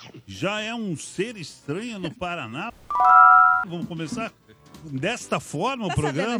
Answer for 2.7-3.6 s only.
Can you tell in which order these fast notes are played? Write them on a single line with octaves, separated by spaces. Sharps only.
D6 B5 F#5 E6 F6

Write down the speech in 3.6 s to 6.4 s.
Vamos começar desta forma o Tá programa?